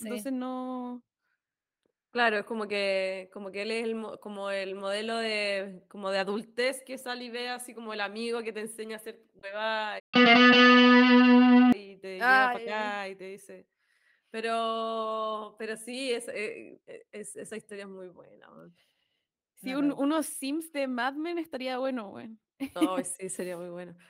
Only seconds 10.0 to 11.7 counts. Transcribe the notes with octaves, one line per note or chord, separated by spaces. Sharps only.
B3
A#3
B3
B3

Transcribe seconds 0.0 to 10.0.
Entonces no. Claro, es como que, como que él es el, mo- como el modelo de, como de adultez que Sally ve, así como el amigo que te enseña a hacer huevada